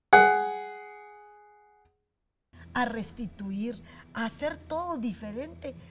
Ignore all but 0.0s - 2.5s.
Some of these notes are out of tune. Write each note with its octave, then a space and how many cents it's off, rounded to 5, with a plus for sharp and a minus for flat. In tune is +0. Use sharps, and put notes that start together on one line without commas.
G#4 +5 F#5 +10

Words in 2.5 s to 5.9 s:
a restituir, a hacer todo diferente,